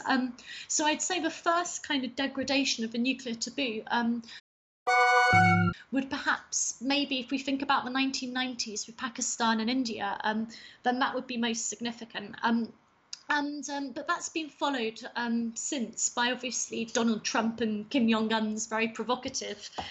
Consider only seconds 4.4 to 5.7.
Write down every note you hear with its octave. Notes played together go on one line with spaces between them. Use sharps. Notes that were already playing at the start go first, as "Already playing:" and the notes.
B4 F#5 B5 D6
G#2 F3 F6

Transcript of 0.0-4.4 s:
Um, so I'd say the first kind of degradation of the nuclear taboo um,